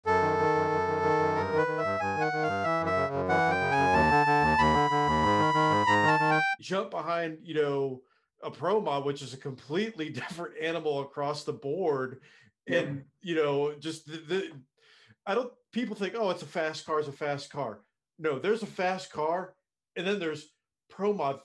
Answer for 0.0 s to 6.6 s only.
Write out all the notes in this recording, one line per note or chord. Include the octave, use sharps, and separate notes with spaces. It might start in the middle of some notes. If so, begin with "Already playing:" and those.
F#2 A4
D#3
D#3
F#2
F#2
D#3
D#3
F#2
G2 A#4
D#3
B4
D#3
E5
G2
G2 G#5
D#3
F#5
D#3
G2 F5
E3 E5
F#2
E5
C#3
F#2
E3 F#5
F#2
G5
C#3
G#5
F#2
D#2 A5
D3
D3
D#2
D#2 B5
D3
D3
D#2
G#2
D#3
D#3
G#2
G#2 A#5
D#3 A5
D#3
G5